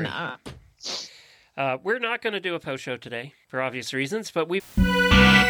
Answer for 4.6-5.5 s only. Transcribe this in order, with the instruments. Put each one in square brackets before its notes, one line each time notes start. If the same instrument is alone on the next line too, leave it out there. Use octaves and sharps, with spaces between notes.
[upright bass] F#3 C#4 [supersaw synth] B4 F#6
[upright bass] C2 [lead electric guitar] A#3 D4 [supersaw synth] F#5 B6 E7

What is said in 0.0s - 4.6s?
man. Uh, we're not going to do a post show today for obvious reasons, but we